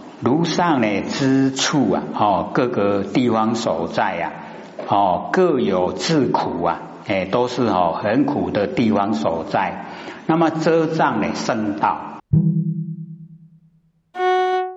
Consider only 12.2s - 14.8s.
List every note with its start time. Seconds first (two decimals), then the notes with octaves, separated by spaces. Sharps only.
12.33 D#3 E3 G3
14.17 F#4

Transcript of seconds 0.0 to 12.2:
如上呢之处啊哦各个地方所在呀。哦，各有自苦啊，哎，都是哦很苦的地方所在。那么遮障呢，圣道，